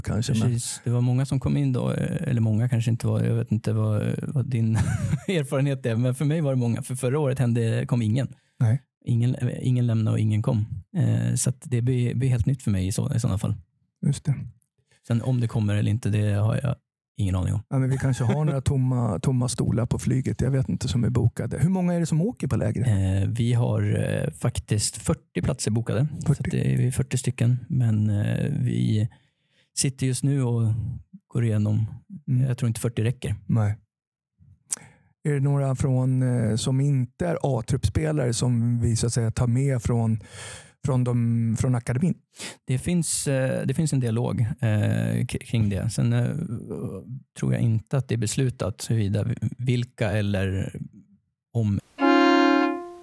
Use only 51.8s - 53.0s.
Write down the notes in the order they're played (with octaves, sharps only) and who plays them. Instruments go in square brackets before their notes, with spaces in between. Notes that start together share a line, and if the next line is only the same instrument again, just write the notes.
[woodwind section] C#4 D#4 [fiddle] F4